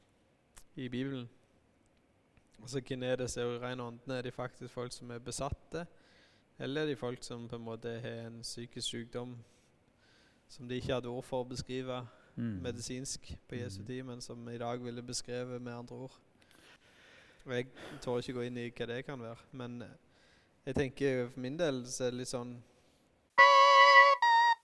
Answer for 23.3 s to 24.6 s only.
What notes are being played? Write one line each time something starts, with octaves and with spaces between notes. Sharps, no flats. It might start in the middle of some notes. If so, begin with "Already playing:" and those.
C#5 B5
A#5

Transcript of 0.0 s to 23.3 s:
i Bibelen. Altså, Hvem er det som er ureine åndene? Er de faktisk folk som er besatte? Eller er de folk som på en måte har en psykisk sykdom som de ikke hadde ord for å beskrive Mm. medisinsk på Jesu Mm. tid, men som i dag ville beskrevet med andre ord? Og Jeg tør ikke gå inn i hva det kan være, men eh, jeg tenker for min del så er det litt sånn